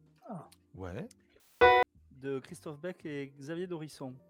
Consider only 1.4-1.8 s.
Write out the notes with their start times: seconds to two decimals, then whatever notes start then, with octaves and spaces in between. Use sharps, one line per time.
1.61 F#4 B4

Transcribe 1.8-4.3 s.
De Christophe Beck et Xavier Dorisson.